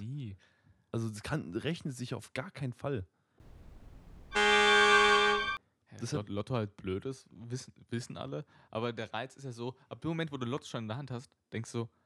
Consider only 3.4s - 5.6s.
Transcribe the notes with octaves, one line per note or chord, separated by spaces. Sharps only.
G#3 C#6 D6 G6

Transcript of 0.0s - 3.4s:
Nie. Also das kann rechnet sich auf gar keinen Fall.